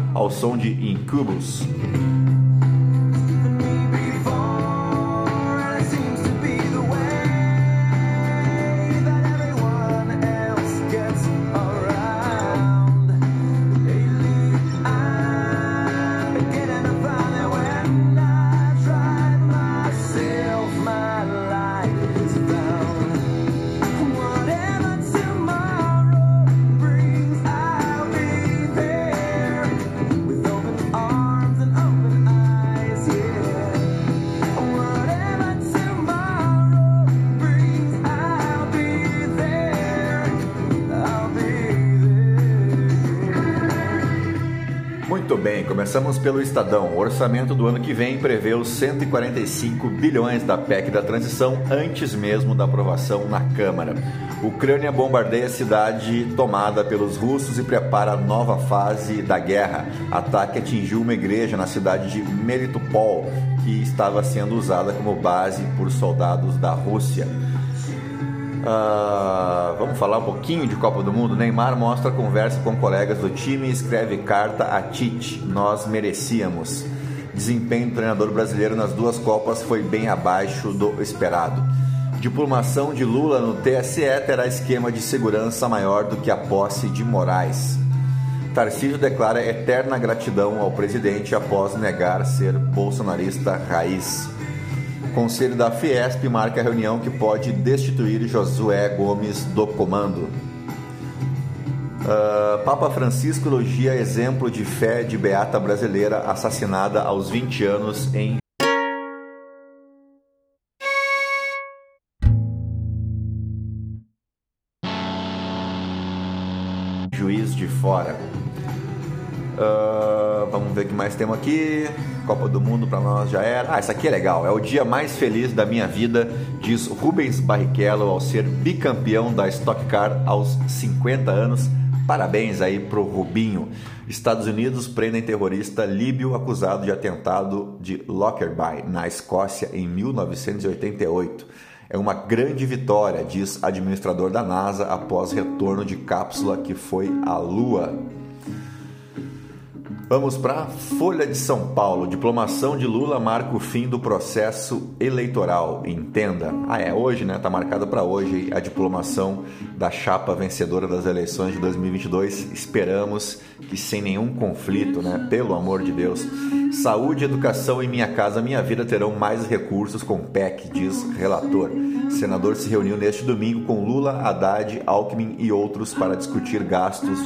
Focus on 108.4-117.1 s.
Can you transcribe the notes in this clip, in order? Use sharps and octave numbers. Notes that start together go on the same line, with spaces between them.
C#4 A#4
C#5 C#6
E2 A2
F#2 A3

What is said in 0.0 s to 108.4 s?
ao som de Incubus. Começamos pelo Estadão. O orçamento do ano que vem prevê os 145 bilhões da PEC da transição antes mesmo da aprovação na Câmara. Ucrânia bombardeia a cidade tomada pelos russos e prepara a nova fase da guerra. Ataque atingiu uma igreja na cidade de Melitopol, que estava sendo usada como base por soldados da Rússia. Uh, vamos falar um pouquinho de Copa do Mundo. Neymar mostra conversa com colegas do time e escreve carta a Tite. Nós merecíamos. Desempenho do treinador brasileiro nas duas Copas foi bem abaixo do esperado. Diplomação de Lula no TSE terá esquema de segurança maior do que a posse de Moraes. Tarcísio declara eterna gratidão ao presidente após negar ser bolsonarista raiz. Conselho da Fiesp marca a reunião que pode destituir Josué Gomes do comando. Uh, Papa Francisco elogia exemplo de fé de beata brasileira assassinada aos 20 anos em